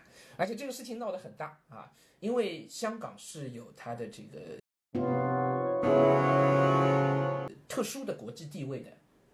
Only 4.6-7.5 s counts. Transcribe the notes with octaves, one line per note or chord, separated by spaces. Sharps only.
F#2 C3 B3 D#4 F4 C#5
A2 C#3 F3 F#3 B3 E4 G#4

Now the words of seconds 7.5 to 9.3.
特殊的国际地位的。